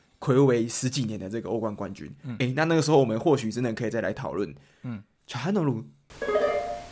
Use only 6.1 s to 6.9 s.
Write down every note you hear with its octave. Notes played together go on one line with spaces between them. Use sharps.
C#5
G#4
D#5
D5
F5